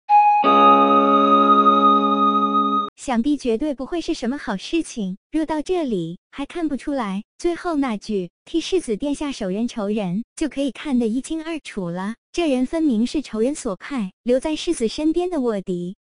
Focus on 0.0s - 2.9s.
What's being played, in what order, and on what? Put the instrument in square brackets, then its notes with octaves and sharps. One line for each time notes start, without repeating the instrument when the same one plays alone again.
[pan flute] G#5
[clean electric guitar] G#3 C#4 [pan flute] D#6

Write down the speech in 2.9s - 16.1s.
想必绝对不会是什么好事情。若到这里还看不出来，最后那句替世子殿下手刃仇人，就可以看得一清二楚了。这人分明是仇人所派，留在世子身边的卧底。